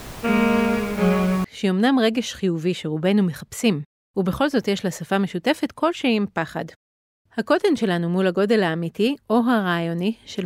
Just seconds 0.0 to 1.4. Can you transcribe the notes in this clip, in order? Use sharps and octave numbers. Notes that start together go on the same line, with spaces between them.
G#3 A#3
F#3 G#3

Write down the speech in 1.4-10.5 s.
שהיא אמנם רגש חיובי שרובנו מחפשים, ובכל זאת יש לה שפה משותפת כלשהי עם פחד. הקוטן שלנו מול הגודל האמיתי או הרעיוני של